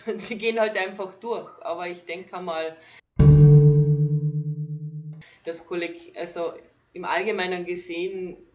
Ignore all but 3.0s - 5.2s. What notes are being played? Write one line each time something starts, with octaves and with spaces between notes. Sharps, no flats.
D3 D#3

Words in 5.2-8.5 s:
das Kolleg also im Allgemeinen gesehen